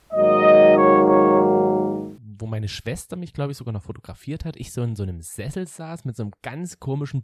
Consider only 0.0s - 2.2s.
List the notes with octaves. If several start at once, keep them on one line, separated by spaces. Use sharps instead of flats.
G#2 D#3 F#3 A#3 D#5
C#5
C#5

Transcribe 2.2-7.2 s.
wo meine Schwester mich, glaube ich, sogar noch fotografiert hat. Ich so in so einem Sessel saß mit so einem ganz komischen